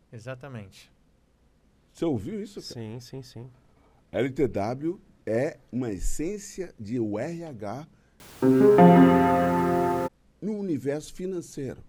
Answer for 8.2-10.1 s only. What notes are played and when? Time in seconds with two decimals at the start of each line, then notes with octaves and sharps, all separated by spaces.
8.42 C3
8.60 G#3
8.78 F3
8.95 F2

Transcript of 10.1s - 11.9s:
no universo financeiro.